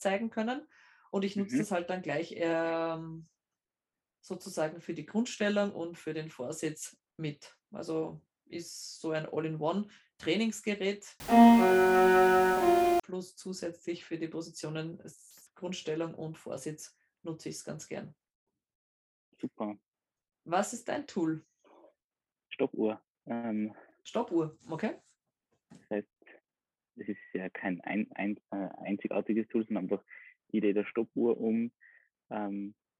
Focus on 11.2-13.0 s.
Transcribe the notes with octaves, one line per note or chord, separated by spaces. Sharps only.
A#3
F#3
F4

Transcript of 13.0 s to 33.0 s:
plus zusätzlich für die Positionen Grundstellung und Vorsitz nutze ich es ganz gern. Super. Was ist dein Tool? Stoppuhr. Ähm, Stoppuhr, okay. Das heißt, es ist ja kein ein, ein, äh, einzigartiges Tool, sondern einfach die Idee der Stoppuhr, um ähm,